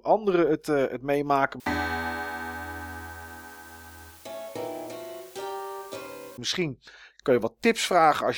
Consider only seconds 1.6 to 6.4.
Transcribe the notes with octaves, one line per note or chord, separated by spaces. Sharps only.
E2 D4 B6
A3 C#4
E2 A#2 D#3 E3
F3 A3 F#4
G4 A#4 D5 G5
D#2 C#4 B4 C5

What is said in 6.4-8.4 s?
Misschien kan je wat tips vragen als